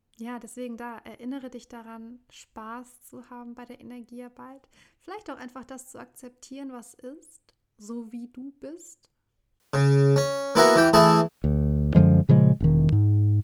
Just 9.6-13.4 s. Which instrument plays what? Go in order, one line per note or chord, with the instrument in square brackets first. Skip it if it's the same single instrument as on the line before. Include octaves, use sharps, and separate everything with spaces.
[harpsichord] C#3
C#4
A#3 B3 E4 F#4 G#5 A#5
E3 G4 G5
E3 A3 E4 G#4 A5
[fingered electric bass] D2
F#2 D3 F3 G#3
A#2 C#3 F3 G#3
E1 D#3
G#2